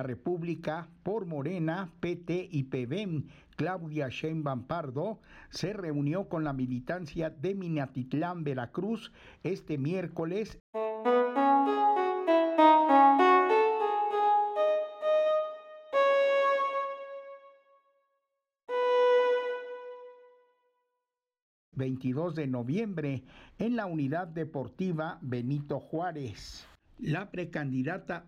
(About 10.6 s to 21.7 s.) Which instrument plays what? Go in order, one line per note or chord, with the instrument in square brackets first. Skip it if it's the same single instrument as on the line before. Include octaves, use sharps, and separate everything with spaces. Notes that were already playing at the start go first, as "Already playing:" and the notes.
[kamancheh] A3
B3
C#4
G#4
F#4
E4
D#4
C#4
F#4
A4
G#4
G#4
D#5
D#5
C#5
B4